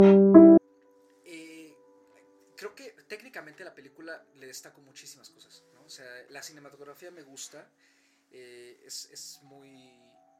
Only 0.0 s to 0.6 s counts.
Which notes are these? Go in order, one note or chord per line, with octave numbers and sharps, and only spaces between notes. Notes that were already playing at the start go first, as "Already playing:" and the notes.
Already playing: G3
E4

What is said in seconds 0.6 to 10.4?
eh, creo que técnicamente la película le destaco muchísimas cosas, ¿no? o sea, la cinematografía me gusta, es, es, muy,